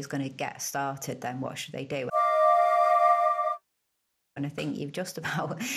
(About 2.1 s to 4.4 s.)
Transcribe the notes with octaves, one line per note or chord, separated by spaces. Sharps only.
D#5 F5 D6